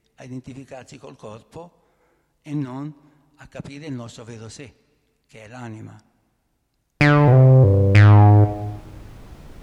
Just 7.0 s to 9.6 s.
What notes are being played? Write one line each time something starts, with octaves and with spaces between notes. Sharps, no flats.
D3
B2
C3
G2
G#2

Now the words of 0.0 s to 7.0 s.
a identificarsi col corpo e non a capire il nostro vero sé, che è l'anima.